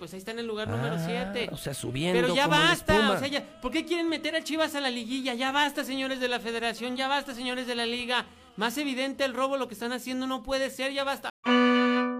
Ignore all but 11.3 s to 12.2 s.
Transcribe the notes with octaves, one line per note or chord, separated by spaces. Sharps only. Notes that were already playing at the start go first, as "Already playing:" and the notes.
B3 D5